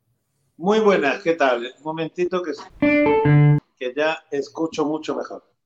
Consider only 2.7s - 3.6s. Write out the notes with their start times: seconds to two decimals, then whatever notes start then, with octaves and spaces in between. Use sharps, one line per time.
2.82 D4
3.06 A4
3.25 D3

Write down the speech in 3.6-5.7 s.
que ya escucho mucho mejor.